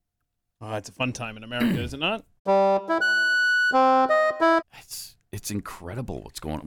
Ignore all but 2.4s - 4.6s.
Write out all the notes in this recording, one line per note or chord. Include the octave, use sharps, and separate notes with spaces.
G3
E4
F#6
C4
D#5
E4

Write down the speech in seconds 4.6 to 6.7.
It's it's incredible what's going on.